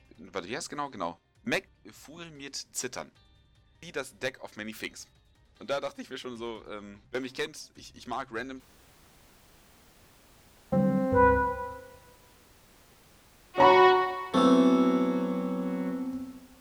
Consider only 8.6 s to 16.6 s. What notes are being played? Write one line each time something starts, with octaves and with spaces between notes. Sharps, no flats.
D3 F#3 G3 C4
C#2 G2 B4
F#4 C#5 A#5 B5
E3 F#3 A3 B3 C4 E6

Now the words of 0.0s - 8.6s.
warte, wie heißt genau? Genau. Mac mit Zittern. Wie das Deck of Many Things. Und da dachte ich mir schon so, ähm, wer mich kennt, ich, ich mag Random